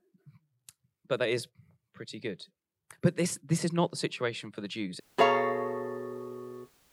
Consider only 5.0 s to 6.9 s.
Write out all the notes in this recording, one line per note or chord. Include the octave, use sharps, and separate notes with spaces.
B2 G#4 A4 C#5 F5 A#5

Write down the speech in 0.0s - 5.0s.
But that is pretty good. But this, this is not the situation for the Jews.